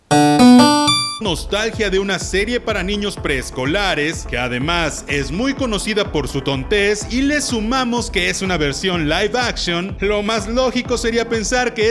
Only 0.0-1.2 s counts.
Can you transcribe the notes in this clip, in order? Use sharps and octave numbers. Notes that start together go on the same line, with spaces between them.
D3
B3
D4
D6